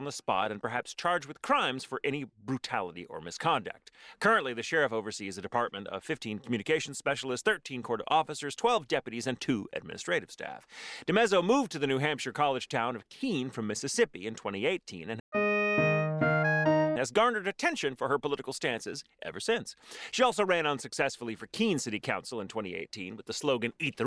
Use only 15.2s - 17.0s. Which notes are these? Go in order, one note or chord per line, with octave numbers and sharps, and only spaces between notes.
G#3 D#5
D#3
D#3 F5
G#5
D#4 A#5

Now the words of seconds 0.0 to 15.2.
the spot and perhaps charged with crimes for any brutality or misconduct. Currently, the sheriff oversees a department of 15 communications specialists, 13 court officers, 12 deputies, and two administrative staff. DiMezzo moved to the New Hampshire college town of Keene from Mississippi in 2018 and